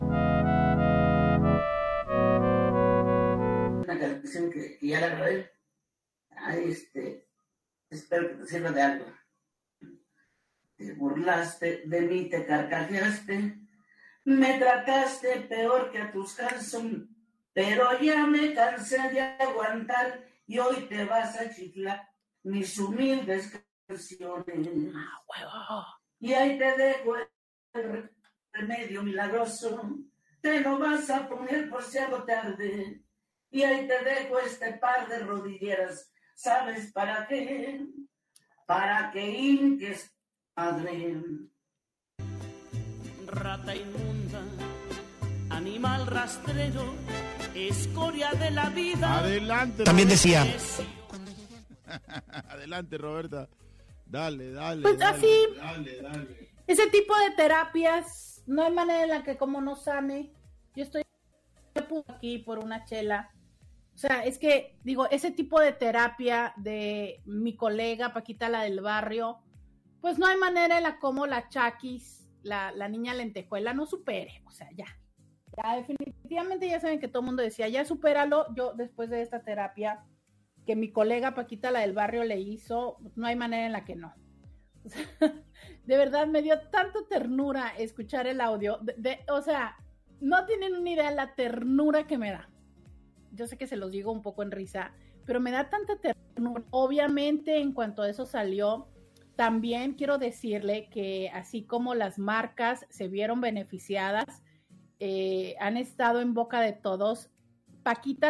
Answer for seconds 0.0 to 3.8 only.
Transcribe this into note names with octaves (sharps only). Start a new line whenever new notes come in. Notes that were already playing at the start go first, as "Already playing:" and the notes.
Already playing: E2 C#3 E3 G#3 B3
D#5 F5
E5 F#5
D#5 F5
D5 E5
A2 F#3 B3 C#5 D#5
C5 D5
B4 C#5
B4 C#5
A4 B4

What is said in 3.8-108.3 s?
una canción que, ya la grabé. Ahí, este, espero que te sirva de algo. Te burlaste de mí, te carcajeaste, me trataste peor que a tus calzones pero ya me cansé de aguantar y hoy te vas a chiflar mis humildes canciones. Ah, huevo. Y ahí te dejo el remedio milagroso. Te lo vas a poner por si algo tarde. Y ahí te dejo este par de rodilleras. ¿Sabes para qué? Para que hinques, padre. Rata inmunda, animal rastrero, escoria de la vida. Adelante. También decía. Adelante, Roberta. Dale, dale. Pues dale, así. Dale, dale. Ese tipo de terapias, no hay manera en la que como no sane. Yo estoy aquí por una chela. O sea, es que, digo, ese tipo de terapia de mi colega Paquita, la del barrio, pues no hay manera en la como la Chaquis, la, la niña lentejuela, no supere. O sea, ya. Ya, definitivamente ya saben que todo el mundo decía, ya supéralo. Yo, después de esta terapia que mi colega Paquita, la del barrio, le hizo, no hay manera en la que no. De verdad me dio tanta ternura escuchar el audio. De, o sea, no tienen una idea la ternura que me da. Yo sé que se los digo un poco en risa, pero me da tanta ternura. Obviamente, en cuanto a eso salió, también quiero decirle que así como las marcas se vieron beneficiadas, eh, han estado en boca de todos. Paquita,